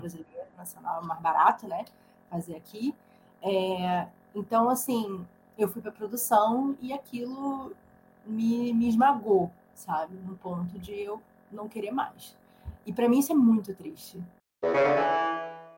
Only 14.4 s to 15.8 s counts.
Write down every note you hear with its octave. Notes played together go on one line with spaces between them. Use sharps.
E2
C#3
D3
E3